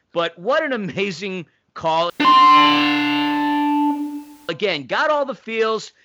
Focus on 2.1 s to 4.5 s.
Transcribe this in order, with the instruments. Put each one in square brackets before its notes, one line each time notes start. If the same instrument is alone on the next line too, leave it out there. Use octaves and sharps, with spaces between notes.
[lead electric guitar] D4 C6